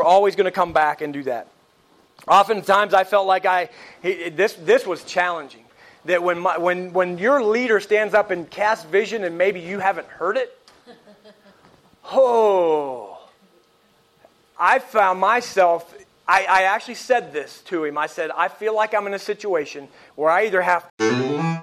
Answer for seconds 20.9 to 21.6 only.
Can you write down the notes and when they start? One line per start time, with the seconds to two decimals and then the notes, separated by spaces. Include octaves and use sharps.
21.00 A2
21.10 B2
21.19 C3
21.29 D3
21.39 E3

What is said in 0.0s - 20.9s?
always going to come back and do that. Oftentimes, I felt like I this this was challenging. That when my, when when your leader stands up and casts vision, and maybe you haven't heard it, oh, I found myself. I, I actually said this to him. I said, I feel like I'm in a situation where I either have